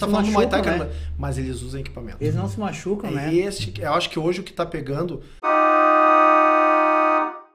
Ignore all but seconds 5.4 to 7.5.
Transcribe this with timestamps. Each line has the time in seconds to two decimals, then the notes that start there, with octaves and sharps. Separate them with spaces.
5.43 D#4 F4 G4 F#5 D#6